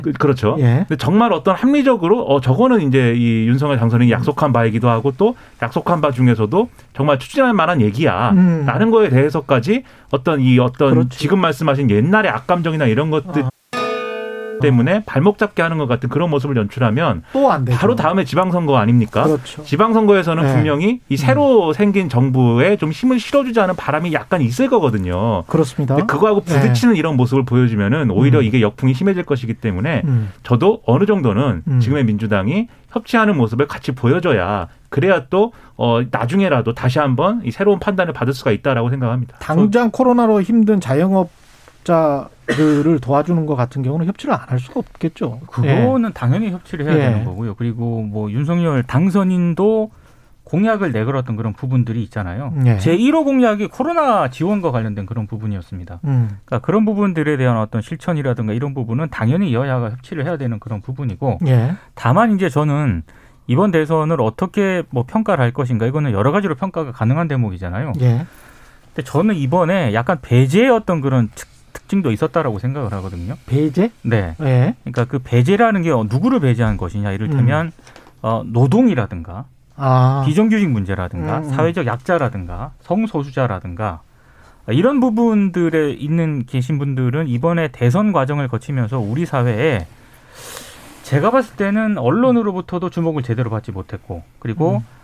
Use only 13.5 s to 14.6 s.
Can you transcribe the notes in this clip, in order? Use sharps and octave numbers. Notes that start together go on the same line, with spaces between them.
A3 B3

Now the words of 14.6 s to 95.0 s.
때문에 발목 잡게 하는 것 같은 그런 모습을 연출하면 또안 되죠. 바로 다음에 지방선거 아닙니까? 그렇죠. 지방선거에서는 네. 분명히 이 새로 생긴 정부에 좀 힘을 실어주지 않은 바람이 약간 있을 거거든요. 그렇습니다. 그거하고 부딪히는 이런 모습을 보여주면은 오히려 음. 이게 역풍이 심해질 것이기 때문에 음. 저도 어느 정도는 음. 지금의 민주당이 협치하는 모습을 같이 보여줘야 그래야 또 어, 나중에라도 다시 한번 이 새로운 판단을 받을 수가 있다라고 생각합니다. 당장 코로나로 힘든 자영업 자들을 도와주는 것 같은 경우는 협치를 안 할 수가 없겠죠. 그거는 당연히 협치를 해야 예. 되는 거고요. 그리고 뭐 윤석열 당선인도 공약을 내걸었던 그런 부분들이 있잖아요. 예. 제 1호 공약이 코로나 지원과 관련된 그런 부분이었습니다. 음. 그러니까 그런 부분들에 대한 어떤 실천이라든가 이런 부분은 당연히 여야가 협치를 해야 되는 그런 부분이고 예. 다만 이제 저는 이번 대선을 어떻게 뭐 평가를 할 것인가 이거는 여러 가지로 평가가 가능한 대목이잖아요. 예. 근데 저는 이번에 약간 배제의 어떤 그런 특, 특징도 있었다라고 생각을 하거든요. 배제? 네. 예. 그러니까 그 배제라는 게 누구를 배제한 것이냐 이를테면 어, 노동이라든가 아. 비정규직 문제라든가 음, 음. 사회적 약자라든가 성소수자라든가 이런 부분들에 있는 계신 분들은 이번에 대선 과정을 거치면서 우리 사회에 제가 봤을 때는 언론으로부터도 주목을 제대로 받지 못했고 그리고 음.